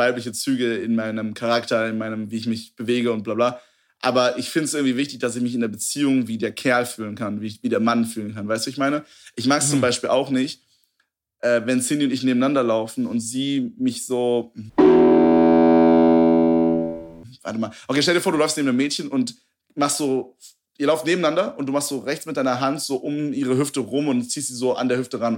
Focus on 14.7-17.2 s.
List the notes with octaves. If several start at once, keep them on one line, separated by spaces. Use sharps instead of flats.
E2 D4 D#4 F#4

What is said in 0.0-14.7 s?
weibliche Züge in meinem Charakter, in meinem, wie ich mich bewege und bla bla. Aber ich finde es irgendwie wichtig, dass ich mich in der Beziehung wie der Kerl fühlen kann, wie, wie der Mann fühlen kann. Weißt du, was ich meine? Ich mag es Mhm. zum Beispiel auch nicht, äh, wenn Cindy und ich nebeneinander laufen und sie mich so,